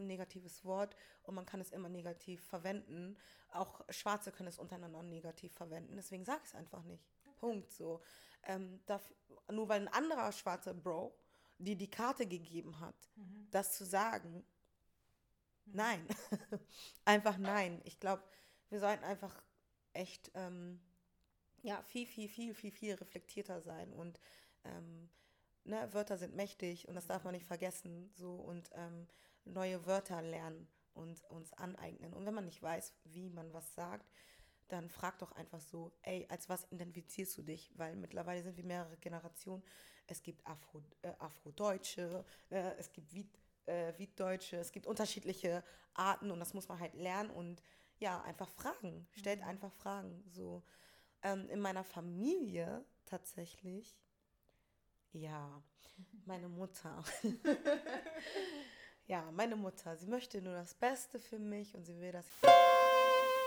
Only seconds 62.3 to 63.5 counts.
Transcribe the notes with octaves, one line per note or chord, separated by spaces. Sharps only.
C5 C#5 F5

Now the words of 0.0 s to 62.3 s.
ein negatives Wort und man kann es immer negativ verwenden. Auch Schwarze können es untereinander negativ verwenden, deswegen sage ich es einfach nicht. Punkt so. Ähm, dafür, nur weil ein anderer schwarzer Bro dir die Karte gegeben hat, mhm. das zu sagen, mhm. nein. einfach nein. Ich glaube, wir sollten einfach echt ähm, ja, viel, viel, viel, viel, viel reflektierter sein und ähm, ne, Wörter sind mächtig und das darf man nicht vergessen. So und ähm, neue Wörter lernen und uns aneignen. Und wenn man nicht weiß, wie man was sagt, dann frag doch einfach so, ey, als was identifizierst du dich? Weil mittlerweile sind wir mehrere Generationen. Es gibt Afro, äh, Afrodeutsche, äh, es gibt Wied, äh, Wieddeutsche, es gibt unterschiedliche Arten und das muss man halt lernen und ja, einfach fragen. Stellt mhm. einfach Fragen. So ähm, in meiner Familie tatsächlich, ja, meine Mutter. ja, meine Mutter, sie möchte nur das Beste für mich und sie will, dass